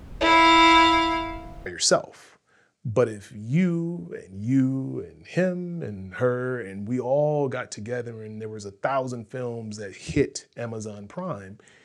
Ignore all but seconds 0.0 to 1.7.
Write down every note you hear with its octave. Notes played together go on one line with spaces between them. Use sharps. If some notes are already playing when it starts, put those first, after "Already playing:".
E4 F5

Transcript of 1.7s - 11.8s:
yourself. But if you and you and him and her and we all got together and there was a thousand films that hit Amazon Prime,